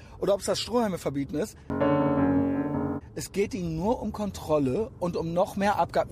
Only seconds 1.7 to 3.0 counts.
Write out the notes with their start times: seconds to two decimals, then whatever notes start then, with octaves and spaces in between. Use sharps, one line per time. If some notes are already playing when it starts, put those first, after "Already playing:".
Already playing: F#1
1.80 D3 C#5
1.99 F#1
2.17 F#2
2.36 F#1
2.54 D3
2.74 F#1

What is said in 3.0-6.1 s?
Es geht ihnen nur um Kontrolle und um noch mehr Abgaben.